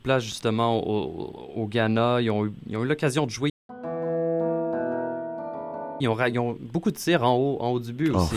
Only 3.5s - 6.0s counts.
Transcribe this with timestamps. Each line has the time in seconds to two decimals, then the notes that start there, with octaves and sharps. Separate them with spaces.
3.69 B3
3.83 E3
4.02 E3
4.40 A#3
4.73 B2
4.92 A#4
5.38 D4
5.53 C#3
5.74 D4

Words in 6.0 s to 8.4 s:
Ils ont, ils ont beaucoup de tirs en haut, en haut du but aussi.